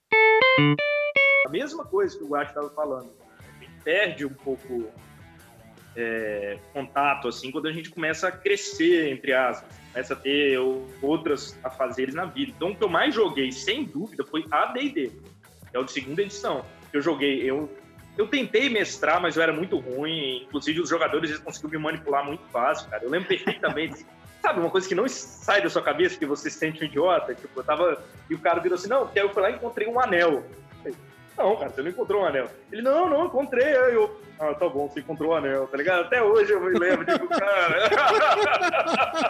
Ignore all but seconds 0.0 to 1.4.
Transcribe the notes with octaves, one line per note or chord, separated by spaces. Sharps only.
A4
C5
D3
D5
C#5